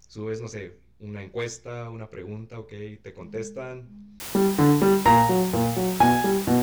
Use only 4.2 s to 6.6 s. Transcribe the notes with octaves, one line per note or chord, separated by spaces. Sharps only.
G3
D3
G3
A#2 A#5
F#3
A#2
F#3
B2 G#5
G3
B2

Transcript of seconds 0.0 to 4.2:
Subes, no sé, una encuesta, una pregunta, ok, te contestan,